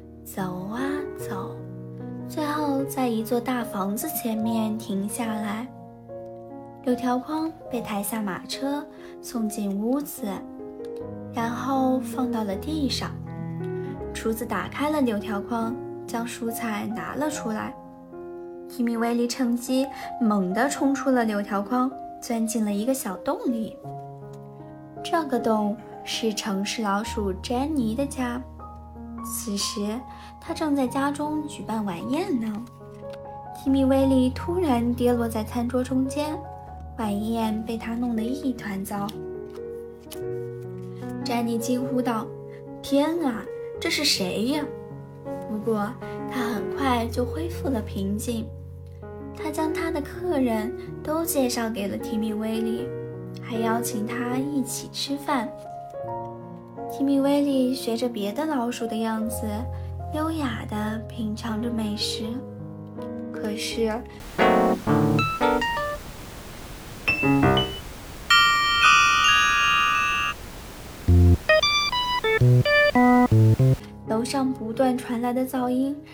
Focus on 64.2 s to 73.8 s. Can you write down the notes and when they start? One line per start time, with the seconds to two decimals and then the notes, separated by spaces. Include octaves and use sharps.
64.39 F#3 A3 A#3 C4 D#4 F#4
64.87 A2 D3 D#3
65.19 E6
65.41 B3 D4 A4 A#4
65.62 A#5
65.77 D5
67.08 E7
67.23 C#3
67.42 C2
67.57 F#7
68.30 D6 F6 A#6 D7 G7
68.82 D6 D#6 F#6 D#7 E7
69.24 G#6 F7
69.95 E7
71.08 F2
71.49 D#5
71.63 D6
71.92 B5
72.24 A4
72.41 B2
72.65 D5
72.95 B3
73.32 A2
73.59 C3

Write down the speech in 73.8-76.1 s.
楼上不断传来的噪音